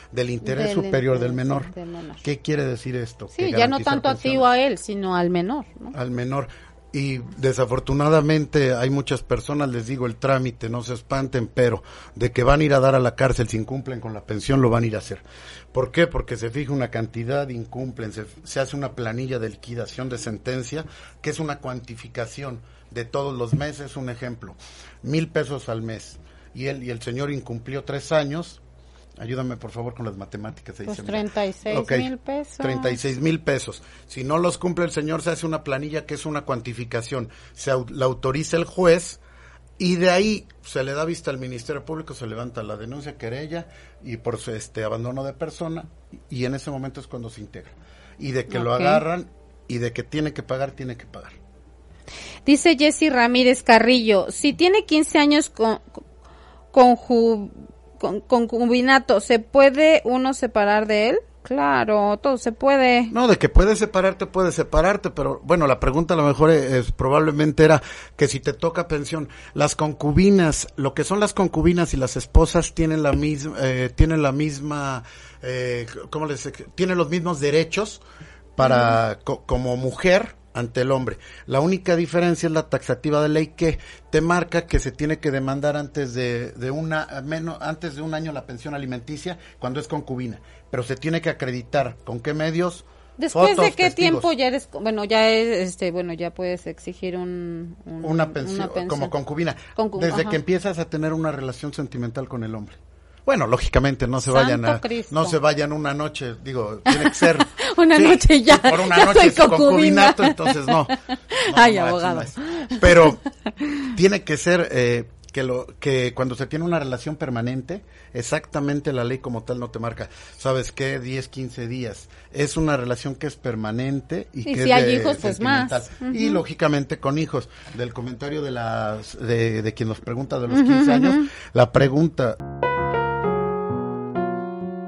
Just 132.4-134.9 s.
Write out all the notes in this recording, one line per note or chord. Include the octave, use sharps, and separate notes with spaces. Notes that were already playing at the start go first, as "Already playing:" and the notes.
Already playing: C#2
B4
C#2
A#4
F#3 G#4
B2
F#3 F4
F#3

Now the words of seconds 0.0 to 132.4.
del interés Del superior interés del menor. del menor. ¿Qué quiere decir esto? Sí, ya no tanto a ti o a él, sino al menor, ¿no? al menor. Y desafortunadamente hay muchas personas, les digo el trámite, no se espanten, pero de que van a ir a dar a la cárcel si incumplen con la pensión, lo van a ir a hacer. ¿Por qué? Porque se fija una cantidad, incumplen, se, se hace una planilla de liquidación de sentencia, que es una cuantificación de todos los meses, un ejemplo, mil pesos al mes. Y él y el señor incumplió tres años, Ayúdame por favor con las matemáticas. ahí Pues se me da. 36 Ok, mil pesos. 36 mil pesos. Si no los cumple el señor, se hace una planilla que es una cuantificación. Se au- la autoriza el juez y de ahí se le da vista al Ministerio Público, se levanta la denuncia, querella y por su, este abandono de persona y en ese momento es cuando se integra. Y de que lo agarran y de que tiene que pagar, tiene que pagar. Dice Jessy Ramírez Carrillo, si tiene 15 años con, con, con- concubinato, ¿se puede uno separar de él? Claro, todo se puede. No, de que puedes separarte, puedes separarte, pero bueno, la pregunta a lo mejor es, probablemente era que si te toca pensión, las concubinas, lo que son las concubinas y las esposas tienen la misma, eh, tienen la misma, eh, ¿cómo les, tienen los mismos derechos para, co- como mujer ante el hombre. La única diferencia es la taxativa de ley que te marca que se tiene que demandar antes de, de una, menos, antes de un año la pensión alimenticia cuando es concubina, pero se tiene que acreditar con qué medios Después de qué testigos. tiempo ya eres, bueno, ya es, este, bueno, ya puedes exigir un, un- una pensión, pensión. como concubina, Concu- desde ajá. que empiezas a tener una relación sentimental con el hombre. Bueno, lógicamente no se vayan a, Cristo. no se vayan una noche, digo, tiene que ser Una noche ya, Por una ya noche soy concubinato, concubina. entonces no. No, Ay, no, abogado. no. Pero tiene que ser eh, que lo que cuando se tiene una relación permanente, exactamente la ley como tal no te marca, ¿sabes qué? 10, 15 días. Es una relación que es permanente y, Y que si es hay de- hijos, pues más. Y lógicamente con hijos. Del comentario de las de, de quien nos pregunta de los 15 años, la pregunta